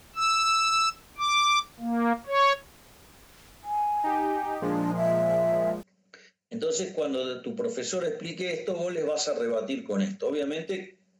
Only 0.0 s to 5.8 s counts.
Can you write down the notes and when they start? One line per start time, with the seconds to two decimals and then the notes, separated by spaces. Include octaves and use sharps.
0.16 E6
1.18 D6
1.80 A#3
2.27 C#5
3.64 G#5
4.04 D#4 G4
4.61 A#2 F3 G#3 D4
4.97 E5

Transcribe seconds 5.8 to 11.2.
Entonces, cuando tu profesor explique esto, vos les vas a rebatir con esto. Obviamente